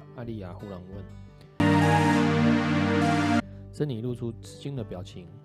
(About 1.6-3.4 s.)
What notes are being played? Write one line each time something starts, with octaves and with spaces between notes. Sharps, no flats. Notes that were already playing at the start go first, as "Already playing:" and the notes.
Already playing: G2 D#3 A#3 D4 A#5
G#5
G2 D#3 A#3 D4
F5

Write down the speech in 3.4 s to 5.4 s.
珍妮露出吃惊的表情，